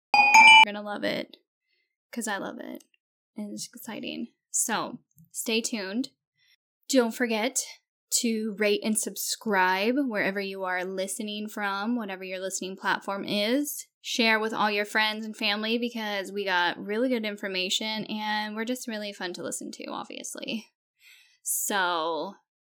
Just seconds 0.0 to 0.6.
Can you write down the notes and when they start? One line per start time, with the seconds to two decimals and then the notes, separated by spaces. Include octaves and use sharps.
0.14 G#5
0.34 A5 D7
0.47 F#7